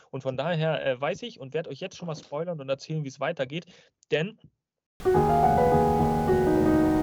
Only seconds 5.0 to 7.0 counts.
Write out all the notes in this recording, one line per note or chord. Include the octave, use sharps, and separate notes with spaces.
F#4
D#2 G#4
F5
F1 F#5
B4
D#2 G#4
D#2
F1 F#4
D#4
F1
D#4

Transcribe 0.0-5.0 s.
und von daher äh, weiß ich und werde euch jetzt schon mal spoilern und erzählen, wie es weitergeht, denn